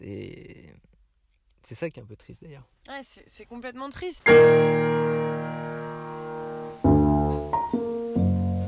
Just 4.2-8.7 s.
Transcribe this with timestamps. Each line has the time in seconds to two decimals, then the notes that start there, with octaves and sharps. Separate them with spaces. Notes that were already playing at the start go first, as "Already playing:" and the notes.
4.26 A#2 D#3 A#4 G#6 C7
6.84 D2
7.53 A#5
7.73 A#3
8.15 F#1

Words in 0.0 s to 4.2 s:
Et c'est ça qui est un peu triste d'ailleurs. Ouais, c'est complètement triste.